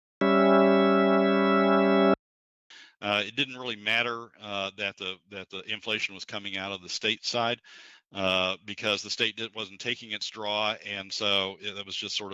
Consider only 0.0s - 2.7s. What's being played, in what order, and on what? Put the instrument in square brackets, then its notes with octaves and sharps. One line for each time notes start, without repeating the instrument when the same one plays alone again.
[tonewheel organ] G3 C#4 E5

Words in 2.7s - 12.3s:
Uh, it didn't really matter uh, that the that the inflation was coming out of the state side uh, because the state did, wasn't taking its draw, and so it, was just sort